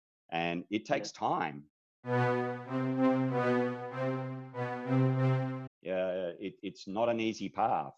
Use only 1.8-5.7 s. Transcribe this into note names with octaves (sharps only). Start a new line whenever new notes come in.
B2 B3
C3 C4
C3 C4
B2 B3
C3 C4
B2 B3
C3 C4
C3 C4